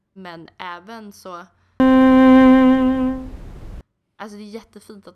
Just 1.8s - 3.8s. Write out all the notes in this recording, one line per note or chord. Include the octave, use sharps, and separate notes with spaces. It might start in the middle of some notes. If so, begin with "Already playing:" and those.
Already playing: C4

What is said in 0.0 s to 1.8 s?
Men även så,